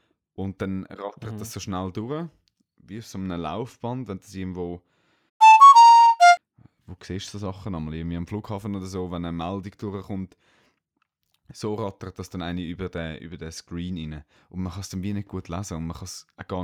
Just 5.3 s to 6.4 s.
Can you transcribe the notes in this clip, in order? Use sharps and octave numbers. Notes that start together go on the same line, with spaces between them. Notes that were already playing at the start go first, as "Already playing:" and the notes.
A5
C#6
A#5
F5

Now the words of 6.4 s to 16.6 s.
wo siehst du so Sachen einmal, irgendwie am Flughafen oder so, wenn eine Meldung durchkommt, so rattert das dann eine über den, über den Screen rein. Und man kann es dann wie nicht gut lesen und man kann es auch gar